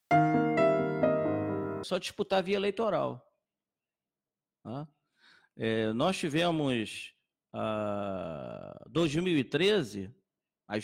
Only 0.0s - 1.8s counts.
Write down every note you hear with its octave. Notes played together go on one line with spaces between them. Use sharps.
D#3 F5
A#3
G3 E5
A#3
A#3 D#5
G#2
G3